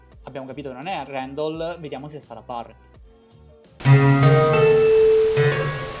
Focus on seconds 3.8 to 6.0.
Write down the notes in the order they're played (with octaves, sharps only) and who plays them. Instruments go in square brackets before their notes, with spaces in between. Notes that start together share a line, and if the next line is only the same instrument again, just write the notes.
[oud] C#3
D#3
A4
D3
C#5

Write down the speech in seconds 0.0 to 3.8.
abbiamo capito che non è Randall, vediamo se sarà Barrett.